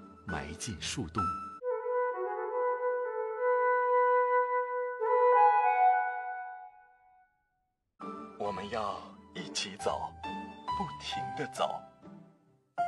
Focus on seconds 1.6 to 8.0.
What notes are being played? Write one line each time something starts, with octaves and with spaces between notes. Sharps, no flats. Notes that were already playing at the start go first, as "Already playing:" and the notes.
B4
A4
B4
F#4
G#4
A4
B4
B4
A4
B4
A4
B4
G#5
F#5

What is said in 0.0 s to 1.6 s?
埋进树洞。